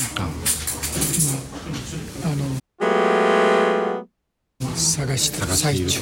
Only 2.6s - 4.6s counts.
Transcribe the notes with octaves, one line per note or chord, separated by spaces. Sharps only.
F#3 G#3 A3 B3 F4 G4